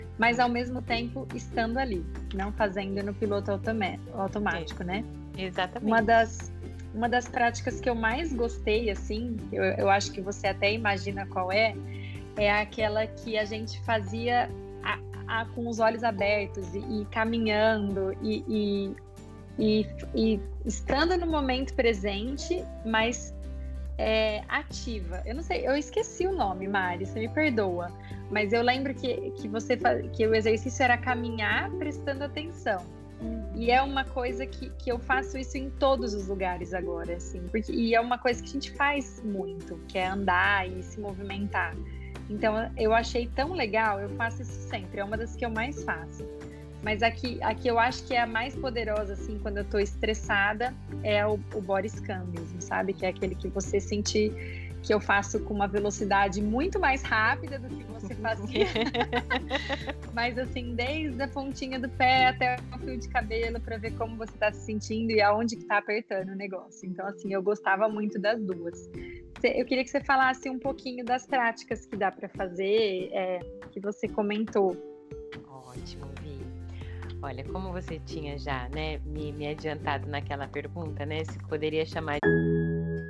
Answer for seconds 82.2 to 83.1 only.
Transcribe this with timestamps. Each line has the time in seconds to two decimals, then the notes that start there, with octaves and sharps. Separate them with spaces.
82.23 E2 G#4 G#6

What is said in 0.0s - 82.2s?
mas ao mesmo tempo estando ali, não fazendo no piloto automático, é. né? Exatamente. Uma das, uma das práticas que eu mais gostei, assim, eu, eu acho que você até imagina qual é, é aquela que a gente fazia a, a, com os olhos abertos e, e caminhando e, e e, estando no momento presente, mas é, ativa. Eu não sei, eu esqueci o nome, Mari, você me perdoa. Mas eu lembro que, que você que o exercício era caminhar prestando atenção. E é uma coisa que, que eu faço isso em todos os lugares agora, assim. Porque, e é uma coisa que a gente faz muito, que é andar e se movimentar. Então eu achei tão legal, eu faço isso sempre, é uma das que eu mais faço. Mas aqui, aqui eu acho que é a mais poderosa, assim, quando eu tô estressada, é o, o body scan mesmo, sabe? Que é aquele que você sente que eu faço com uma velocidade muito mais rápida do que você fazia. Mas assim, desde a pontinha do pé até o fio de cabelo para ver como você está se sentindo e aonde que tá apertando o negócio. Então assim, eu gostava muito das duas. Eu queria que você falasse um pouquinho das práticas que dá para fazer, é, que você comentou. Ótimo, Olha, como você tinha já, né, me, me, adiantado naquela pergunta, né, se poderia chamar